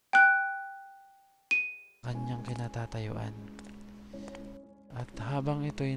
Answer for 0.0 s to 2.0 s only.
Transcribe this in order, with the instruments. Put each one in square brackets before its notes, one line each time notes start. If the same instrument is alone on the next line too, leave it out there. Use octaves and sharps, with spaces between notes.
[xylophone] G5 F#6
D#7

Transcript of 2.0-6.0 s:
kanyang kinatatayuan. At habang ito'y